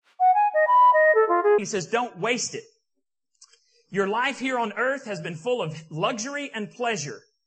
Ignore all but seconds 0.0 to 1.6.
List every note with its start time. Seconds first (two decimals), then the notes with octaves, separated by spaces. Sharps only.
0.20 F#5
0.35 G#5
0.54 D#5
0.67 B5
0.93 D#5
1.15 A4
1.29 F4
1.44 G#4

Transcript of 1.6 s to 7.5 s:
He says, don't waste it. Your life here on earth has been full of luxury and pleasure.